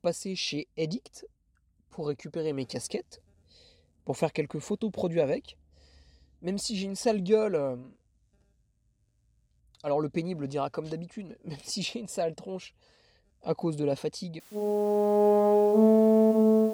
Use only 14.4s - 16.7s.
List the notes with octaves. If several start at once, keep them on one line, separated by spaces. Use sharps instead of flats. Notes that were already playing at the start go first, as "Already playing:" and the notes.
G#3
A3
A3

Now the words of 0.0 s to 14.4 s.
passer chez Edict pour récupérer mes casquettes, pour faire quelques photos produits avec. Même si j'ai une sale gueule, euh, alors le pénible dira comme d'habitude, même si j'ai une sale tronche à cause de la fatigue,